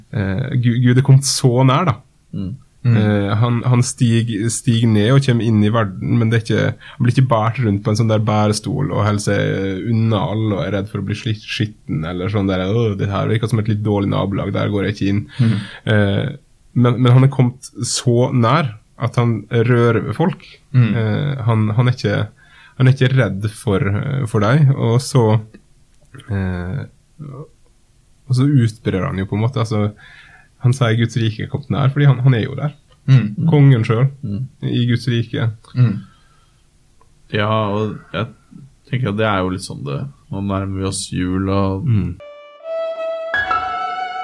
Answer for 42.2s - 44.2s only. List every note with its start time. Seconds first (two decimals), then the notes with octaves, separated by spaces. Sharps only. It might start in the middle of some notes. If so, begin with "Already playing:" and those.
Already playing: D5
42.63 E5
42.98 E5
43.34 F#5 G#6
43.51 E6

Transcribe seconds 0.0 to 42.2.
Eh, Gud, Gud er kommet så nær, da. Mm. Mm. Eh, han han stiger, stiger ned og kommer inn i verden, men det er ikke, han blir ikke båret rundt på en sånn der bærestol og holder seg unna alle og er redd for å bli slitt skitten eller sånn der Åh, det her virker som et litt dårlig nabolag, der går jeg ikke inn. Mm. Eh, men, men han er kommet så nær at han rører ved folk. Mm. Eh, han, han, er ikke, han er ikke redd for, for deg, og så eh, Og så utbrer han jo på en måte. altså Han sier Guds rike er kommet nær, fordi han, han er jo der. Mm. Kongen sjøl Mm. i Guds rike. Mm. ja, og jeg tenker at det er jo litt sånn det Nå nærmer vi oss jul, og Mm.